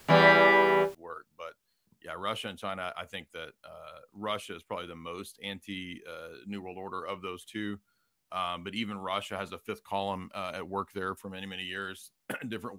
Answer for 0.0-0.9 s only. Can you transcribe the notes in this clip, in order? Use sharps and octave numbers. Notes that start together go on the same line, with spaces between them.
E2 E3 G3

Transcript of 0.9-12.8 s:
work. But yeah, Russia and China. I think that uh, Russia is probably the most anti uh, New World Order of those two. Um, but even Russia has a fifth column uh, at work there for many, many years. different